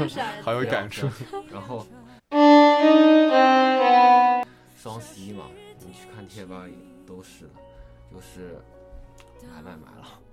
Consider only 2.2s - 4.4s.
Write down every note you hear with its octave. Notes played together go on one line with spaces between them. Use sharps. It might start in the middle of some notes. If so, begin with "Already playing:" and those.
D4
D#4
C4
B3